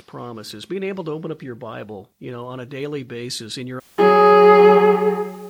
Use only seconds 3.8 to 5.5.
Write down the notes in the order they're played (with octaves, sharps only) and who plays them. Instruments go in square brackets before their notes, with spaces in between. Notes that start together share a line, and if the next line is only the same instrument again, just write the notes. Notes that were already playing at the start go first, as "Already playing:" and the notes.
[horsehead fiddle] F#3 G#4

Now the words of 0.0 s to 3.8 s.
promises, being able to open up your Bible, you know, on a daily basis in your